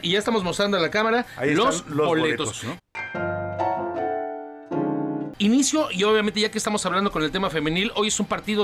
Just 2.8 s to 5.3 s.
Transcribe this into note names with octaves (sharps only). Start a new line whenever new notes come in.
G6 C7 D7
G1 F3 D#5 F6
E4 C5 C#5 F#5 A5 A#5
F2 F3
D4 E4 A4 E5 F#5 G5
D3 D#3 F3 G#3 C#4 D4